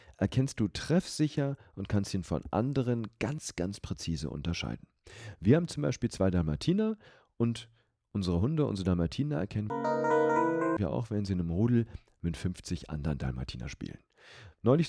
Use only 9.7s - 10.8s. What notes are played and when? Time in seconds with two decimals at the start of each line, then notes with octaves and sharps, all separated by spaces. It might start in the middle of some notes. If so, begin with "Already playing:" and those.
Already playing: C#3 A#3 A#4 B4
9.84 D#4 A#4
10.04 A#4
10.10 A#3 B4
10.29 A#4
10.36 E3 B4
10.61 E3 C5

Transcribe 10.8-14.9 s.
wir auch, wenn sie in einem Rudel mit 50 anderen Dalmatiner spielen. Neulich